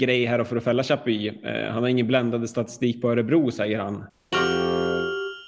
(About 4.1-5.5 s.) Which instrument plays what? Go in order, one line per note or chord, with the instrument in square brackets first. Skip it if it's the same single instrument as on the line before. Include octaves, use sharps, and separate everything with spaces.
[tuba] F2 [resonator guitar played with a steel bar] F#4 G4 [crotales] F6 F7 F#7